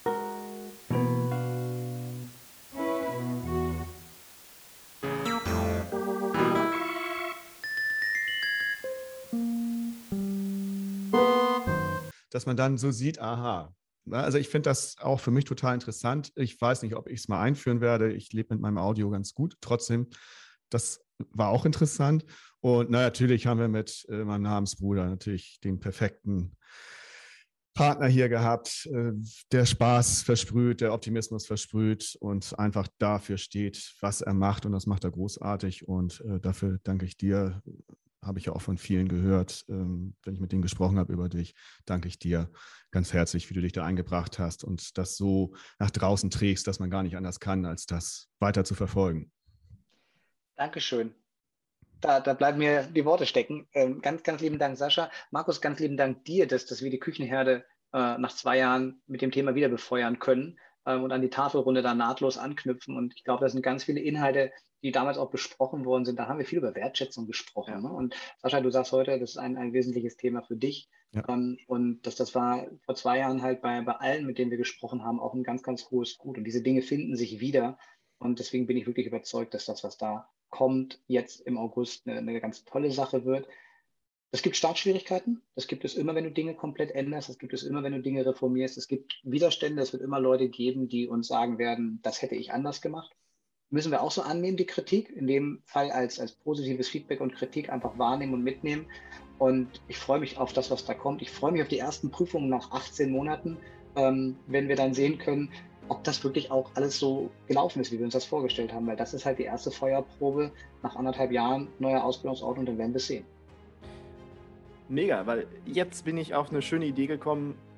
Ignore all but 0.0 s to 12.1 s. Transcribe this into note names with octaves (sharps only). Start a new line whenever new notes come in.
G#3 F#4 A#4
B2 E3 A#3 B3
D4 F#4 F5
C#4 E4 B4
B2
E2 F#4
A1 C#3 G#4
A#3 B5 E6
F2 A2 G3 A3
G3 A#3 G4
B2 E3
E4
F4 E5 C#6
A6
A6
A6
A#6
C7
F#7
G#6
G#6
C5
A#3
G3
A#3 B3 B4 C6
F#2 D#3 F#3 C5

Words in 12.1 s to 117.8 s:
dass man dann so sieht, aha, also ich finde das auch für mich total interessant. Ich weiß nicht, ob ich es mal einführen werde. Ich lebe mit meinem Audio ganz gut. Trotzdem, das war auch interessant. Und na, natürlich haben wir mit äh, meinem Namensbruder natürlich den perfekten Partner hier gehabt, äh, der Spaß versprüht, der Optimismus versprüht und einfach dafür steht, was er macht. Und das macht er großartig. Und äh, dafür danke ich dir. Habe ich ja auch von vielen gehört, ähm, wenn ich mit denen gesprochen habe über dich, danke ich dir ganz herzlich, wie du dich da eingebracht hast und das so nach draußen trägst, dass man gar nicht anders kann, als das weiter zu verfolgen. Dankeschön da, da bleiben mir die Worte stecken. Ähm, ganz, ganz lieben Dank, Sascha. Markus, ganz lieben Dank dir, dass, dass wir die Küchenherde äh, nach zwei Jahren mit dem Thema wieder befeuern können ähm, und an die Tafelrunde da nahtlos anknüpfen. Und ich glaube, das sind ganz viele Inhalte, die damals auch besprochen worden sind. Da haben wir viel über Wertschätzung gesprochen. Ja. Ne? Und Sascha, du sagst heute, das ist ein, ein wesentliches Thema für dich. Ja. Ähm, und das, das war vor zwei Jahren halt bei, bei allen, mit denen wir gesprochen haben, auch ein ganz, ganz hohes Gut. Und diese Dinge finden sich wieder. Und deswegen bin ich wirklich überzeugt, dass das, was da kommt, jetzt im August eine, eine ganz tolle Sache wird. Es gibt Startschwierigkeiten. Das gibt es immer, wenn du Dinge komplett änderst. Das gibt es immer, wenn du Dinge reformierst. Es gibt Widerstände. Es wird immer Leute geben, die uns sagen werden, das hätte ich anders gemacht. Müssen wir auch so annehmen, die Kritik, in dem Fall als, als positives Feedback und Kritik einfach wahrnehmen und mitnehmen. Und ich freue mich auf das, was da kommt. Ich freue mich auf die ersten Prüfungen nach 18 Monaten, ähm, wenn wir dann sehen können, ob das wirklich auch alles so gelaufen ist, wie wir uns das vorgestellt haben. Weil das ist halt die erste Feuerprobe nach anderthalb Jahren neuer Ausbildungsordnung, dann werden wir es sehen. Mega, weil jetzt bin ich auf eine schöne Idee gekommen,